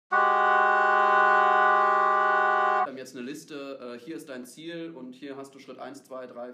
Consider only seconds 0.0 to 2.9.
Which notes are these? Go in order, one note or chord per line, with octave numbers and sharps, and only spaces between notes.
G#3 F#4 G4 F#5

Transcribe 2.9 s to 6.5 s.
einem jetzt eine Liste, äh, hier ist dein Ziel und hier hast du Schritt 1, 2, 3,